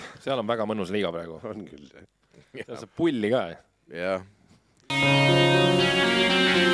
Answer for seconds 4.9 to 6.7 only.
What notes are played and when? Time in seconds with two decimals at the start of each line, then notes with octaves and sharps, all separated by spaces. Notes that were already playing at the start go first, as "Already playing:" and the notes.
Already playing: C#3 D#4
5.02 C#3
5.28 F3
5.53 F#3
5.78 F#3 C#4
6.03 A#3
6.17 F#3
6.30 C4
6.47 C#4
6.54 F3 C4